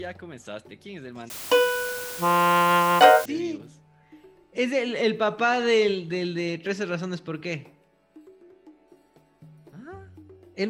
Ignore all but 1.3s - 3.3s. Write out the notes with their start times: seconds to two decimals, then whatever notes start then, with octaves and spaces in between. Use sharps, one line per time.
1.51 B4
2.21 F3
3.01 A#4 C5 D#5 F#5